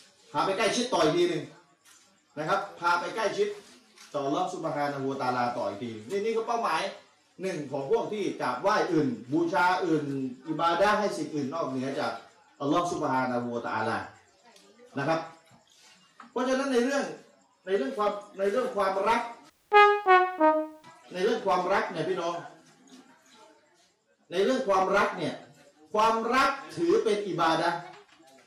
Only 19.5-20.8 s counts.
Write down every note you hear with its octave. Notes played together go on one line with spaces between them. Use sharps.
G#4
F#4
D#4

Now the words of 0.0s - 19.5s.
พาไปใกล้ชิดต่ออีกทีหนึ่งนะครับ พาไปใกล้ชิดต่ออัลอสุบฮานะฮูวตาลาต่ออีกทีนี่นี่คือเป้าหมายหนึ่งของพวกที่กราบไหว้อื่น บูชาอื่นอิบาดะห์ให้สิ่งอื่นนอกเหนือจากอัลลอฮฺสุบฮานะฮูวตาลานะครับเพราะฉะนั้นในเรื่องในเรื่องความในเรื่องความรัก